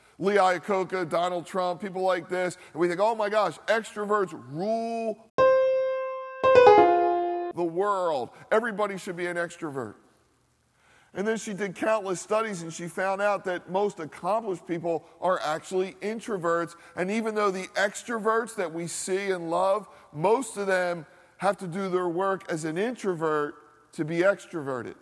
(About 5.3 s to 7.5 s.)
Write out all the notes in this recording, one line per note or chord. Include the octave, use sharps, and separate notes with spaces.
C5
C5
B4
G#4
F4